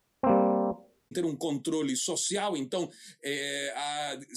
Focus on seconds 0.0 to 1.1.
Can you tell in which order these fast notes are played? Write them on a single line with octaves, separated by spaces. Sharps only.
C4 A#3 G3